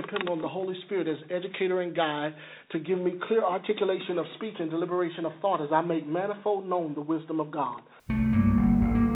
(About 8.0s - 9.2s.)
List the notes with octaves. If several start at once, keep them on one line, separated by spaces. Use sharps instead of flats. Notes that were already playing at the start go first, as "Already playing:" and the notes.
C2 A3
G2 A#3
G1
G1
A#3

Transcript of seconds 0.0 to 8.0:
depend on the Holy Spirit as educator and guide to give me clear articulation of speech and deliberation of thought as I make manifold known the wisdom of God.